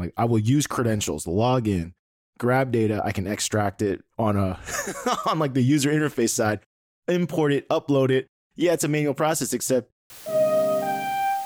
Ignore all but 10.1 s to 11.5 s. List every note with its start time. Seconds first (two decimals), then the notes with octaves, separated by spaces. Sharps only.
10.27 D2 C3 G3 A#3 D#5
10.82 G5